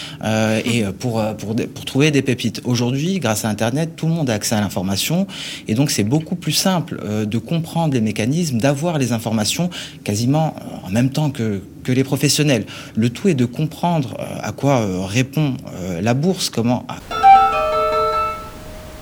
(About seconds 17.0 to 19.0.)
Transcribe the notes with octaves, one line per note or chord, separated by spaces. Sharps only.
A4 F5
G5
A4 F5
D5 D#5
A4
A4
A4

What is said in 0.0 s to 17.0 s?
euh, et euh, pour, pour, pour trouver des pépites. Aujourd'hui, grâce à Internet, tout le monde a accès à l'information et donc c'est beaucoup plus simple de comprendre les mécanismes, d'avoir les informations quasiment en même temps que, que les professionnels. Le tout est de comprendre euh, à quoi euh, répond euh, la bourse, comment, à